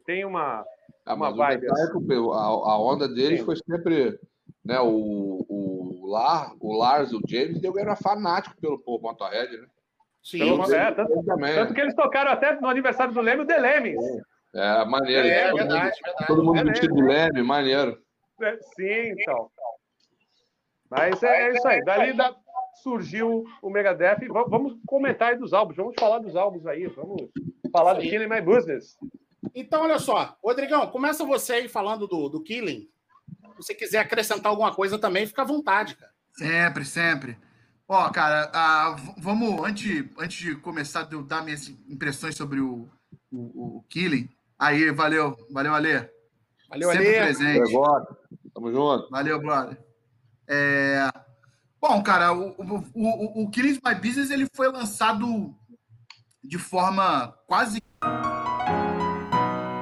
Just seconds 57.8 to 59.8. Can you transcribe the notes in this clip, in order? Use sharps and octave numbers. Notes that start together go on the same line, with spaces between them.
B2 A#3 D#4 D#6
C#6
B5
F#5
F2 F3 G#3 C#4 G#5
B5
B2 F#3 B3 D#4 B5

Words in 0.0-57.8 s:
Tem uma, ah, uma vibe. Metallica, a, a, onda deles Sim. foi sempre. Né, o, o, Lar, o Lars, o James, eu era fanático pelo, pelo Motorhead, né? Sim, Pelo, é, tanto, tanto, que eles tocaram até no aniversário do Leme o The Lemes. É, maneiro. É, todo, verdade, mundo, verdade. todo mundo é vestido de Leme, maneiro. É, sim, então. Mas é, é isso aí. Dali da, surgiu o Megadeth. Vamos, vamos comentar aí dos álbuns. Vamos falar dos álbuns aí. Vamos falar do Killing My Business. Então, olha só. Rodrigão, começa você aí falando do, do Killing. Se você quiser acrescentar alguma coisa também, fica à vontade, cara. Sempre, sempre. Ó, cara, vamos, antes, antes de começar, eu dar minhas impressões sobre o, o, o Killing. Aí, valeu, valeu, Ale. Valeu, Sempre Ale. presente. Agora. Tamo junto. Valeu, brother. É... Bom, cara, o, o, o, o Killing My Business ele foi lançado de forma quase